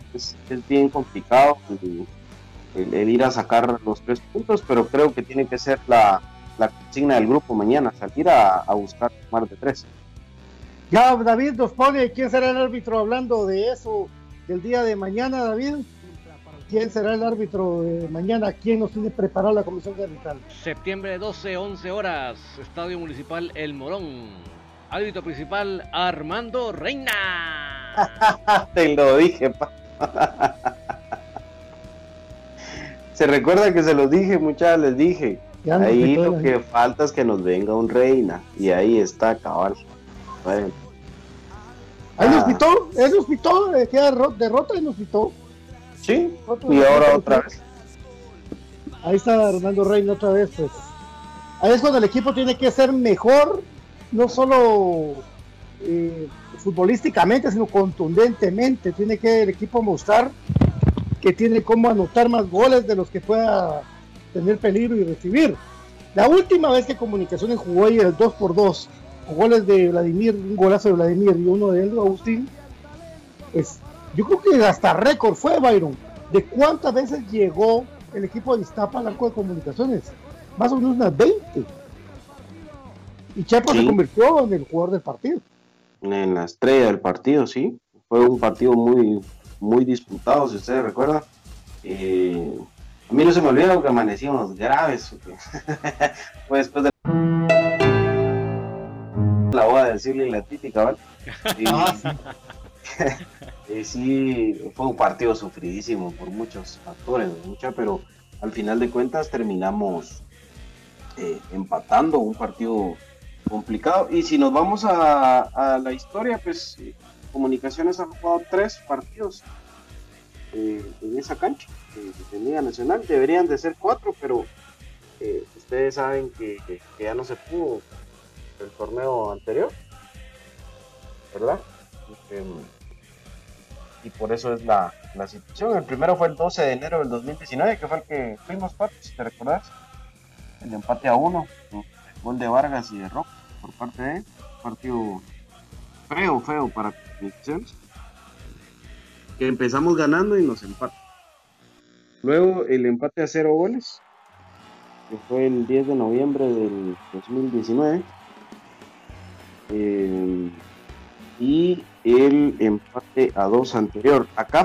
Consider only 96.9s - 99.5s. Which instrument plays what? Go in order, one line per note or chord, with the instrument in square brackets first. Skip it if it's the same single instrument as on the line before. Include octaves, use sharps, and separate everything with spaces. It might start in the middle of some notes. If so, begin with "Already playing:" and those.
[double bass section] E3
[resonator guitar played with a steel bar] E5
[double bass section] A1 [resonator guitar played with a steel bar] C#3 G4
[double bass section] G#2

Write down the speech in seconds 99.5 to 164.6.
la boda del Silvio y la típica, ¿vale? Y, sí. sí, fue un partido sufridísimo por muchos factores, mucha, pero al final de cuentas terminamos eh, empatando un partido complicado. Y si nos vamos a, la historia, pues eh, Comunicaciones ha jugado tres partidos eh, en esa cancha de Liga Nacional. Deberían de ser cuatro, pero eh, ustedes saben que, ya no se pudo el torneo anterior. ¿verdad? Em, y por eso es la, situación. El primero fue el 12 de enero del 2019, que fue el que fuimos parte, si te recordás. El empate a uno, gol de Vargas y de Rock por parte de partido feo, feo para comunicaciones. Que empezamos ganando y nos empatan. Luego el empate a cero goles, que fue el 10 de noviembre del 2019. Eh, y el empate a dos anterior. Acá